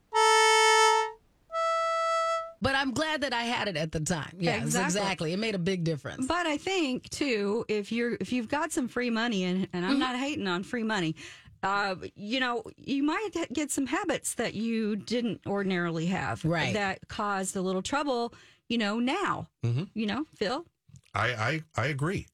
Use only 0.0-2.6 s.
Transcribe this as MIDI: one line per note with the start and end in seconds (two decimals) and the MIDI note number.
0.15 1.09 69
0.15 1.09 82
1.52 2.49 76